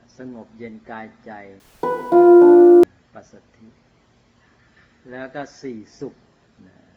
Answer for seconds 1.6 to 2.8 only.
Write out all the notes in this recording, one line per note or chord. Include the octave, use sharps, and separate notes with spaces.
B4
F4
D4